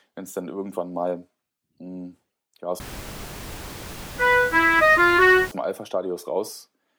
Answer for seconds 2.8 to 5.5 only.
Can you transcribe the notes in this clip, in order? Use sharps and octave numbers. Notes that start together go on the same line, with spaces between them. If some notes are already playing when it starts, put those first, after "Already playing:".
B4
E4
D#5
F4
F#4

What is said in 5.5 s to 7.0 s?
dem Alpha-Stadius raus